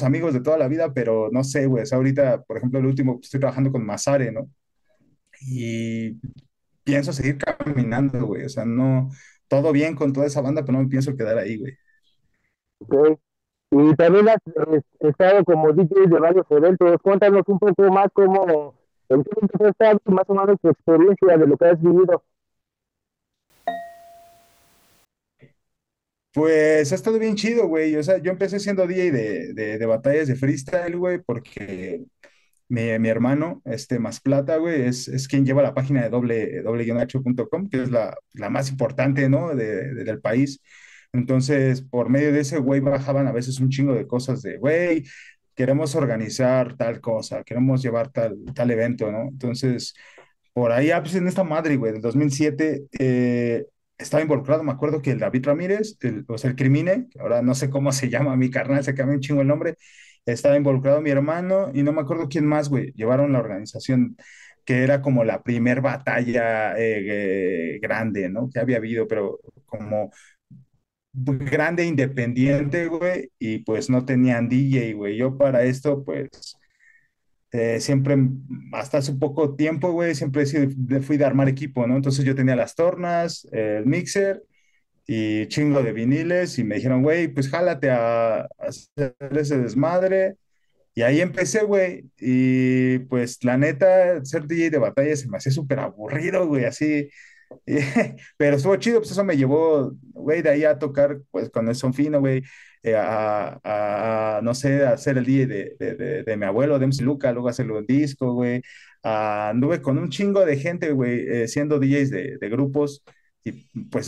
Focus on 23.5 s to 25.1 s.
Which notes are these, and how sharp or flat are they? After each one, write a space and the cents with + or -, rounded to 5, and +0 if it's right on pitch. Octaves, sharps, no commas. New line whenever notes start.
F5 -35